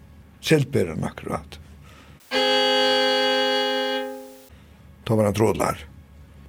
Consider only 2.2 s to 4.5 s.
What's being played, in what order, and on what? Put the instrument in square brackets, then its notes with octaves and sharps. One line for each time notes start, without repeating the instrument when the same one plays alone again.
[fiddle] C4 G#4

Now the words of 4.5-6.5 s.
Da var han trådlar. Ja